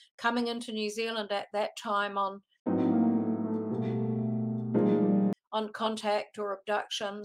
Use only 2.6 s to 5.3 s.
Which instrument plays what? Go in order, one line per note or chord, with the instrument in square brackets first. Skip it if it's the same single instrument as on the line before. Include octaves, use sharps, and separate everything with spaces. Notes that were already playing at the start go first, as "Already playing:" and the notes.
[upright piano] A2 F#3 B3 D#4 [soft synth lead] C4
[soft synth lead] A#3
A3
A3
[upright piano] B2 G3 A#3
[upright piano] A#2 F3 A#3 D#4 G#4 [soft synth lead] G#3
[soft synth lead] G3
G#3
G3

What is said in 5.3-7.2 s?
on contact or abduction.